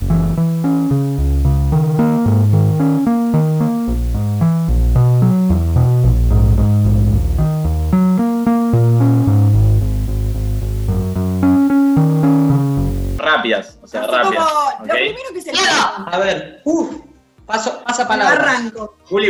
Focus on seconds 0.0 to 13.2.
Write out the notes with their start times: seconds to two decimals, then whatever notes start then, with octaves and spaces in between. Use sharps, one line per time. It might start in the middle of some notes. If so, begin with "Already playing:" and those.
Already playing: F#1
0.10 E3
0.37 E3
0.64 C#4
0.91 C#3
1.18 C#2
1.45 C#3
1.72 D#3
1.99 A#3
2.26 G#2
2.53 D#3
2.80 C#4
3.07 A#3
3.34 D#3
3.60 A#3
3.88 A#1
4.14 G#2
4.41 E3
4.68 A#1
4.95 B2
5.22 F#3
5.50 E2
5.76 B2
6.04 A#1
6.30 G#2
6.58 G#2
6.84 A#1
7.11 D#2
7.38 D#3
7.65 D#2
7.93 F#3
8.19 A#3
8.47 A#3
8.73 A#2
9.00 C#4
9.27 G#2
9.54 G#1
9.81 G#1
10.08 G#1
10.35 G#1
10.62 G#1
10.88 F#2
11.16 F#2
11.43 C#4
11.70 C#4
11.97 D#3
12.23 C#4
12.50 C#3
12.77 F#1